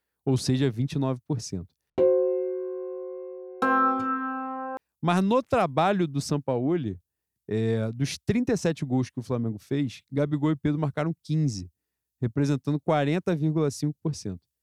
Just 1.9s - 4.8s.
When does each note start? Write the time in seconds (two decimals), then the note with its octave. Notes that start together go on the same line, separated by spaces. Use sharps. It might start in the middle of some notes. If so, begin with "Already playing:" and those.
1.98 F#4 C5
3.62 C4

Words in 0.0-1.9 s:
Ou seja, 29%.